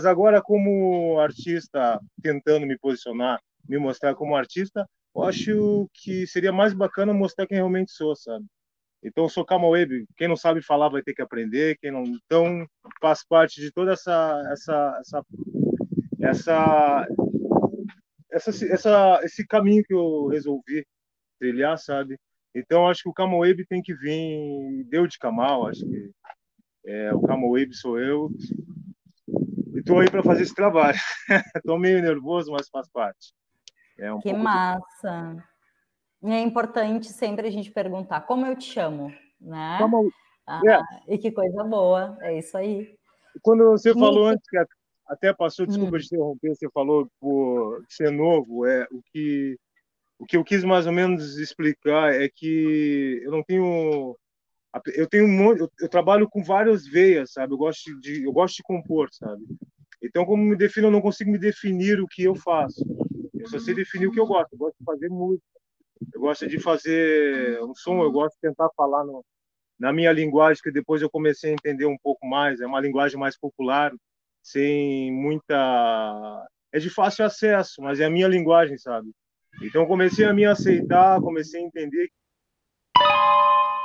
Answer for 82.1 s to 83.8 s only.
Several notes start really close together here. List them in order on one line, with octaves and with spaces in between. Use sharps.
B5 D5 D#6 G#5 C6